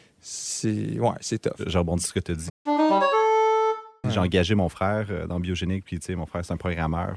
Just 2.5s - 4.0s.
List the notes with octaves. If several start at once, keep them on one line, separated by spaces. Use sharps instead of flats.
D4
D#4
G3
C#5
A4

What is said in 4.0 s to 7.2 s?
Ouais. J'ai engagé mon frère euh, dans Biogénique, puis tu sais, mon frère, c'est un programmeur.